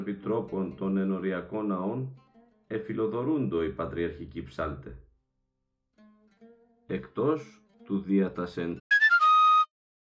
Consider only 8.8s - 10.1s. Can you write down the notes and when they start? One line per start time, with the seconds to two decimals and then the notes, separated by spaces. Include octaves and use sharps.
8.91 G#6
9.01 A6
9.11 F6
9.21 D#6